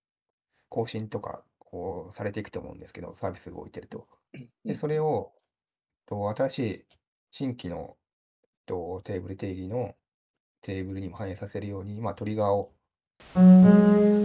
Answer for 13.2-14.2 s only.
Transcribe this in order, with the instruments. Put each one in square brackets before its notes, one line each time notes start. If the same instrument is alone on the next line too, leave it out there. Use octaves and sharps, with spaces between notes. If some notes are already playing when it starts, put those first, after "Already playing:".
[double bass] F#3
G#3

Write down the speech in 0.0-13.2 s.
更新とかこうされていくと思うんですけど、サービスが置いてると。で、それを、と新しい新規のとテーブル定義のテーブルにも反映させるように、まあ、トリガーを